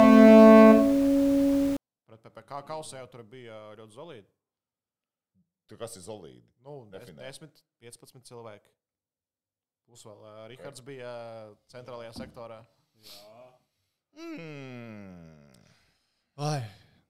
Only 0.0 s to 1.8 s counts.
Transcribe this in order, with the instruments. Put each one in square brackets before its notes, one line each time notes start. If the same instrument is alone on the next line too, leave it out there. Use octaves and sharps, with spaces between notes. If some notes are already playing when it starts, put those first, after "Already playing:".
Already playing: [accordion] A3 [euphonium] C4
[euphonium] C#4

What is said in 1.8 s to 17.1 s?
Pret PPC kausē jau tur bija ļoti zelīti. Tu kas ir zolīdi? Nu, Definē. 10, 15 cilvēki. Plus vēl uh, Rihards bija uh, centrālajā sektorā. Mm. Ai.